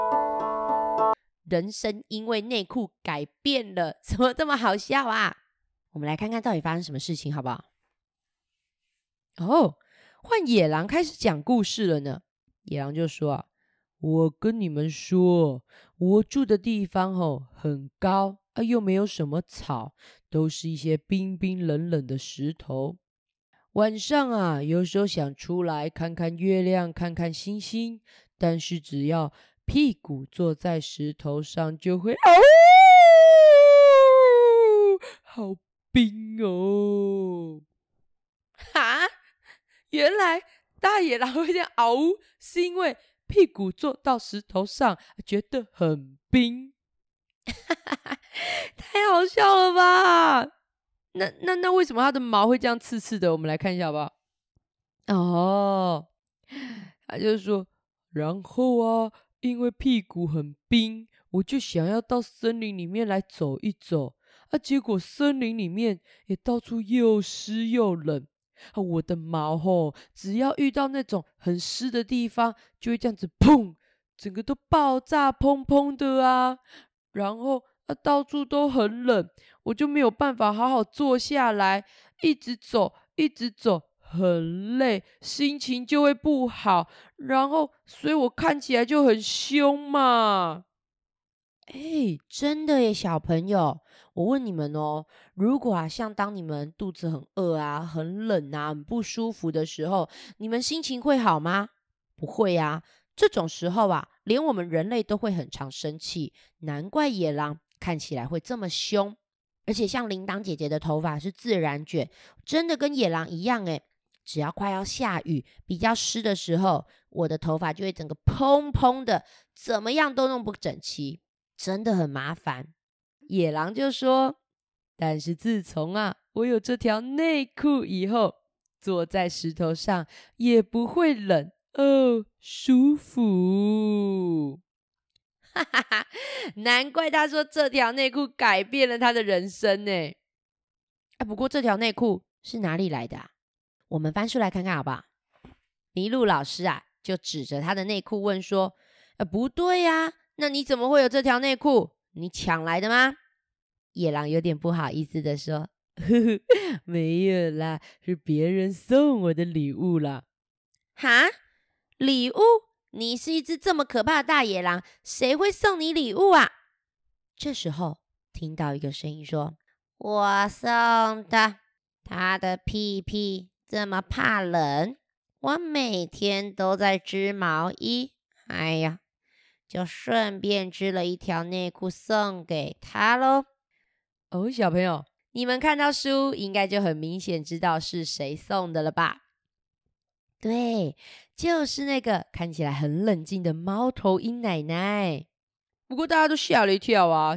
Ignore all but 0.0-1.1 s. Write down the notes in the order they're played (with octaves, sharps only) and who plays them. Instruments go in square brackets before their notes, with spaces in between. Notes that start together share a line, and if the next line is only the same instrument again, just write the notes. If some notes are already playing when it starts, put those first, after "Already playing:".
Already playing: [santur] A3 B4
D4
A3
D4
A3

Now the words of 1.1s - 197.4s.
人生因为内裤改变了，怎么这么好笑啊？我们来看看到底发生什么事情，好不好？哦，换野狼开始讲故事了呢。野狼就说啊，我跟你们说，我住的地方哦，很高。啊，又没有什么草，都是一些冰冰冷冷的石头。晚上啊，有时候想出来看看月亮，看看星星，但是只要屁股坐在石头上，就会哦，好冰哦！哈，原来大野狼会这样嗷，是因为屁股坐到石头上觉得很冰。太好笑了吧？那那那为什么它的毛会这样刺刺的？我们来看一下好不好？哦，他就说，然后啊，因为屁股很冰，我就想要到森林里面来走一走啊。结果森林里面也到处又湿又冷我的毛吼，只要遇到那种很湿的地方，就会这样子砰，整个都爆炸砰砰的啊。然后。啊，到处都很冷，我就没有办法好好坐下来，一直走，一直走，很累，心情就会不好。然后，所以我看起来就很凶嘛。哎，真的耶，小朋友，我问你们哦，如果啊，像当你们肚子很饿啊、很冷啊、很不舒服的时候，你们心情会好吗？不会呀。这种时候啊，连我们人类都会很常生气，难怪野狼。看起来会这么凶，而且像铃铛姐姐的头发是自然卷，真的跟野狼一样诶只要快要下雨、比较湿的时候，我的头发就会整个蓬蓬的，怎么样都弄不整齐，真的很麻烦。野狼就说：“但是自从啊，我有这条内裤以后，坐在石头上也不会冷哦，舒服。”哈哈哈，难怪他说这条内裤改变了他的人生呢。哎，不过这条内裤是哪里来的？我们翻出来看看好不好？麋鹿老师啊，就指着他的内裤问说：“呃，不对呀，那你怎么会有这条内裤？你抢来的吗？”野狼有点不好意思的说：“呵呵，没有啦，是别人送我的礼物啦。”哈，礼物？你是一只这么可怕的大野狼，谁会送你礼物啊？这时候听到一个声音说：“我送的，他的屁屁这么怕冷，我每天都在织毛衣。哎呀，就顺便织了一条内裤送给他喽。”哦，小朋友，你们看到书应该就很明显知道是谁送的了吧？对，就是那个看起来很冷静的猫头鹰奶奶。不过大家都吓了一跳啊！